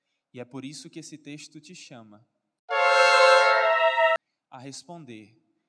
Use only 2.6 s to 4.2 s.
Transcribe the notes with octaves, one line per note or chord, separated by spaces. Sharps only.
A4 C5 C#5 F5 E6
E5 A#5